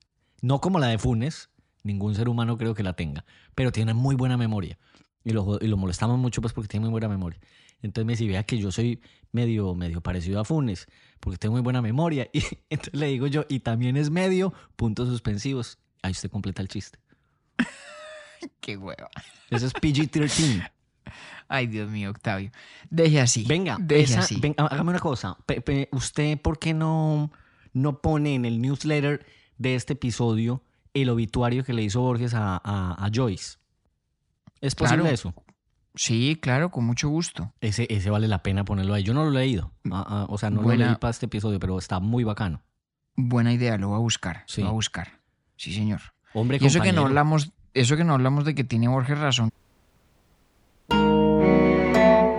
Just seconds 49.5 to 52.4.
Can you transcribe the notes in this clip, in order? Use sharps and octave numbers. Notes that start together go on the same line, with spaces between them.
C#2 D#3 G#3 A#4
F#3 B3
A3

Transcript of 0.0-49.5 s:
No como la de Funes, ningún ser humano creo que la tenga, pero tiene muy buena memoria. Y lo, y lo molestamos mucho, pues, porque tiene muy buena memoria. Entonces me dice, vea que yo soy medio, medio parecido a Funes, porque tengo muy buena memoria. Y entonces le digo yo, y también es medio, puntos suspensivos. Ahí usted completa el chiste. Qué hueva. Eso es PG-13. Ay, Dios mío, Octavio. Deje así. Venga, deje esa- así. ven, há- hágame una cosa. Pe- pe- ¿Usted por qué no, no pone en el newsletter de este episodio el obituario que le hizo Borges a, a- a Joyce? ¿Es posible Claro. eso? Sí, claro, con mucho gusto. Ese, ese vale la pena ponerlo ahí. Yo no lo he leído. Ah, ah, o sea, no Buena- lo leí para este episodio, pero está muy bacano. Buena idea, lo voy a buscar. Sí. Lo voy a buscar. Sí, señor. Hombre, Y eso que no hablamos, eso que no hablamos de que tiene Borges razón,